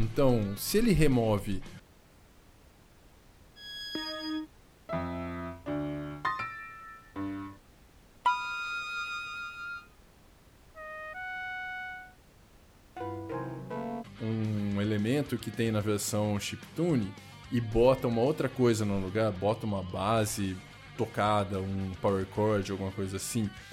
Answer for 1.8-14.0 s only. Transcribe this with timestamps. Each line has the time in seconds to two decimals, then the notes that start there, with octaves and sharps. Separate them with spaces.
3.60 G#6
3.95 D#4
4.89 F2 E5
5.66 D2 D4
6.25 C6 D#6 A6 A#6
6.39 E6 D7
7.16 G2
8.26 B5 D#6 F6
10.77 D#5
11.15 F#5
12.97 G2 E4 F4 B4 F#5
13.29 C3 D#3 E3 F#3 A#4 C5 G#5
13.70 C#3 A3 A#3 B4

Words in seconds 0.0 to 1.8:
Então, se ele remove